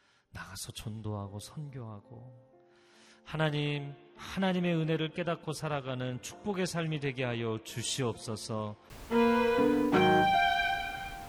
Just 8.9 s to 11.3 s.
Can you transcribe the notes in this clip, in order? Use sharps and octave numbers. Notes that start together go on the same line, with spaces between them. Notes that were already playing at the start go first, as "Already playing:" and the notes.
A#3 B4
D3 B3
G#2 D#3 F#3 G5
F5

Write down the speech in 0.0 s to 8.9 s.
나가서 전도하고 선교하고 하나님, 하나님의 은혜를 깨닫고 살아가는 축복의 삶이 되게 하여 주시옵소서.